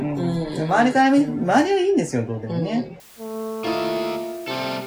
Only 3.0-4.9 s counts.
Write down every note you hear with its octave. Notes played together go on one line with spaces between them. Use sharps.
A3
A#3 E4 F4 D#5
C3 G3 A4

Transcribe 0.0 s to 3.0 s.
うんうんうん。周りから見、周りはいいんですよ、どうでもね。